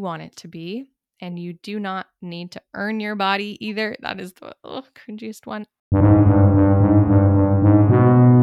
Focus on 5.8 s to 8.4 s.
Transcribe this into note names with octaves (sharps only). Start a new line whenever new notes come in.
G2
G#2
G2
G2
G#2
G2
G2
G#2
B2